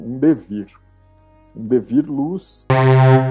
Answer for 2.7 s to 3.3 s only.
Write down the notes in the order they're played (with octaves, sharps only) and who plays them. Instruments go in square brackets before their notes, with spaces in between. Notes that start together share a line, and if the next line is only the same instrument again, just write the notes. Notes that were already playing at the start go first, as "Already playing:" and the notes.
Already playing: [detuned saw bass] C3